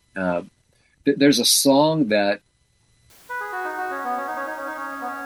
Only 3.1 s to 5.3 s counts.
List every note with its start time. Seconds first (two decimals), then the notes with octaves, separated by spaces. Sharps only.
3.29 B4
3.40 G#4
3.52 F#4
3.65 D#4
3.78 F#4
3.91 C#4
4.04 B3
4.17 C#4
4.27 D#4
4.36 C#4
4.47 D#4
4.57 C#4
4.67 D#4
4.77 C#4
5.01 B3
5.07 C#4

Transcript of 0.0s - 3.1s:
Uh, th- there's a song that